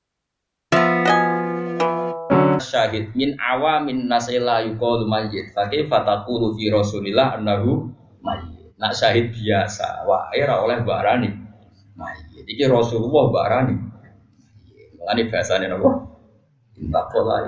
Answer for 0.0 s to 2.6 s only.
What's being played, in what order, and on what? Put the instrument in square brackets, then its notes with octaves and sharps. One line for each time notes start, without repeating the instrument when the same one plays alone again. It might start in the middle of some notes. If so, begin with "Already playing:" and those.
[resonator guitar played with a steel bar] F3 B3 [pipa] E5
[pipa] F#4 D#5 G#5
E3
[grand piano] D3 F#3 C#4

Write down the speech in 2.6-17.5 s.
syahid min awamin nasila yuqalu mayyit fa kaifa taqulu fi Rasulillah annahu mayyit. Nak syahid biasa wae ora oleh barani mayyit. Iki Rasulullah barani. Mulane bahasane napa? Intakola